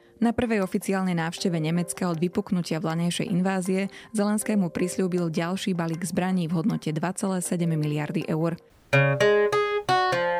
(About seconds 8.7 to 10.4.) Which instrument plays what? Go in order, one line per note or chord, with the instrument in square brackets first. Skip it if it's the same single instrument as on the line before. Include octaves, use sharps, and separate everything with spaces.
[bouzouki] C#3
G#3
G#4
F#4
F3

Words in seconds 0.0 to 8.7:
Na prvej oficiálnej návšteve Nemecka od vypuknutia vlanejšej invázie Zelenskému prislúbil ďalší balík zbraní v hodnote 2,7 miliardy eur.